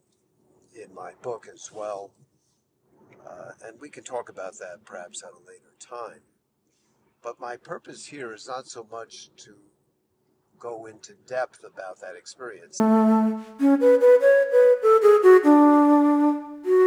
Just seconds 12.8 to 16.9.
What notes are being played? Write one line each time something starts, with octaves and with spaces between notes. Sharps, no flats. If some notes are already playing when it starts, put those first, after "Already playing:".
Already playing: A3
C#4
B4
B4
C#5
B4
A4
G#4
F#4
D4
F#4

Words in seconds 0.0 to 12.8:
in my book as well. Uh, and we can talk about that perhaps at a later time. But my purpose here is not so much to go into depth about that experience.